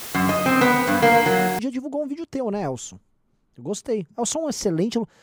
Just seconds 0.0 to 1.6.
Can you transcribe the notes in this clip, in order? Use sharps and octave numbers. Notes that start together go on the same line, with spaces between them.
F#2
D#5
C4
B3
G2
A#3
F#3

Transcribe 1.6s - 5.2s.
dia divulgou um vídeo teu, né, Elcio? Eu gostei. Elcio é um excelente.